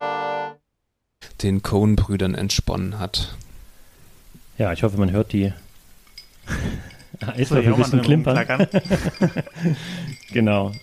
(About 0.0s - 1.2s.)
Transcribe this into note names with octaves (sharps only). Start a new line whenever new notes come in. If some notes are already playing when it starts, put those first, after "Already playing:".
Already playing: D3 G3 A#3 D4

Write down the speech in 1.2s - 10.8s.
den Coen-Brüdern entsponnen hat. Ja, ich hoffe, man hört die Eiswürfel ein bisschen klimpern. Genau.